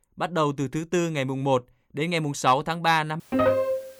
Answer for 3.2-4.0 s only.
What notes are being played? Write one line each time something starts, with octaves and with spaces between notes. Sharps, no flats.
C4
D#5
C5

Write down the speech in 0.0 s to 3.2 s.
bắt đầu từ thứ Tư ngày mùng 1 đến ngày mùng 6 tháng 3 năm